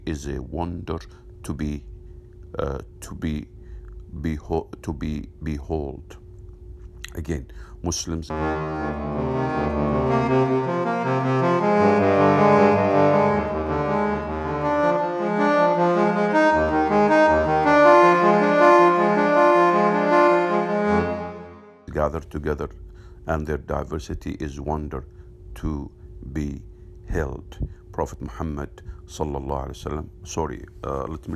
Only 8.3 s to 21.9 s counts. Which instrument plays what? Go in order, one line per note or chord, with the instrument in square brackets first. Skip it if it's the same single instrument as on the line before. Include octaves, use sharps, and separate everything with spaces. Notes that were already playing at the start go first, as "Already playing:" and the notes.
Already playing: [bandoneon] D#2
D#3
D#3
D2
D2
C3
D#3
D2
D2
C3
A#3
C3
C3
F3
A#3
C3
C3
F3
G#3
G2
G2
D3
G#3
G2
G2
D3
G#3
D#2
D#2
D3
G#3
D#2
D#2
D3
D4
F3
F3
G#3
D4
F3
F3
G#3
G#3
D#4
D#2
D#3
G#3
D#4
D#2
D#3
D4
F4
F3
G#3
D4
F4
F3
G#3
D4
F4
F3
G#3
D4
F4
F3
G#3
G#3
F2